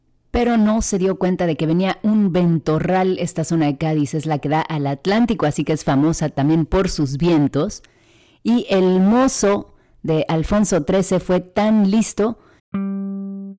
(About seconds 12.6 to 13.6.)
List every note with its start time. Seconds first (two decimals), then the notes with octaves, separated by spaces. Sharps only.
12.74 G3